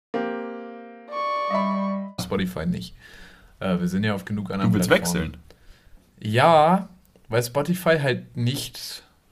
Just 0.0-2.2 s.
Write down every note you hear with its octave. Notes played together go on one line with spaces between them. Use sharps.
A#3 C4 G4
D5 C#6
G3 D#5 E5 B5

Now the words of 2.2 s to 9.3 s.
Spotify nicht. Äh, wir sind ja auf genug anderen Du willst Plattformen. wechseln. Ja, weil Spotify halt nicht